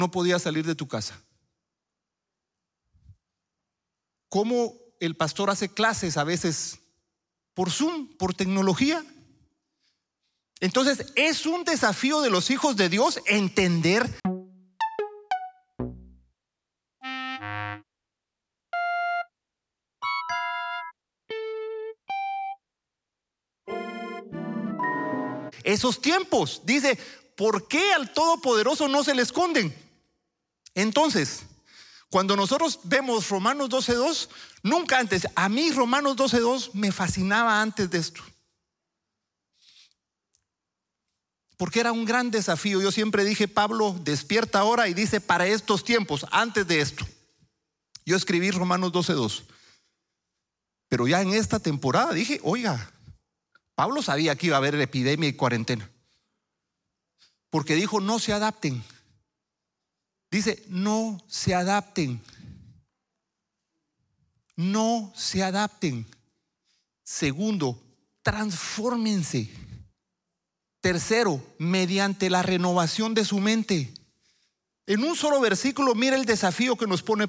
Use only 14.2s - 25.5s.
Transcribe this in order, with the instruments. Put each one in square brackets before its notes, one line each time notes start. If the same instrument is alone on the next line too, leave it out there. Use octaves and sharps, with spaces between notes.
[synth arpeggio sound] F#3
A5
G#4
F#5
B1
[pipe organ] C4
G#2
[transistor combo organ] F5
[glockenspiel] B5 E6 [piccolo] C#6
[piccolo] F5 [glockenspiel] B5 G#6 C7
[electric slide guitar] A4
G5
[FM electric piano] G3 A3 A#3 [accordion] F4 C6
[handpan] E3 E4 F#4 [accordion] D4 D5
[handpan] D#4 E5
[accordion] B2 D3 G#3 [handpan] D4 [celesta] B5 A#6
[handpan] C#4 D#4
[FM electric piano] C3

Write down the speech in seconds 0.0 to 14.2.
no podías salir de tu casa cómo el pastor hace clases a veces por Zoom, por tecnología. Entonces es un desafío de los hijos de Dios entender